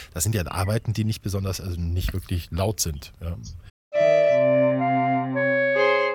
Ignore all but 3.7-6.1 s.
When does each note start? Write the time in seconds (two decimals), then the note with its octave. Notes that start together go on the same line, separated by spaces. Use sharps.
3.94 D#3 D5 E5
4.34 C3
4.80 F5
5.35 C#5
5.74 G#4 C5 C6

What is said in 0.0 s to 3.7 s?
Das sind ja Arbeiten, die nicht besonders, also nicht wirklich laut sind. Ja.